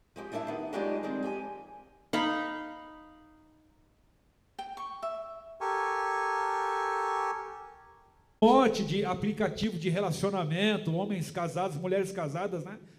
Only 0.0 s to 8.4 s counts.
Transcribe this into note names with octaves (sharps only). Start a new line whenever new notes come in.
F3 G#3 G4
G3 D4 E4 A4 E5 F5
D#3 B3
F#3 G#3 D4 D#4 F4 G4
D#3 G3 G#3 C4
F3 G4 G#5
D#4 F5 B5
G5
C#6
E5
G4 A4 A#4 G#5 C#6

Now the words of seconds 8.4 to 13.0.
Um monte de aplicativo de relacionamento, homens casados, mulheres casadas, né?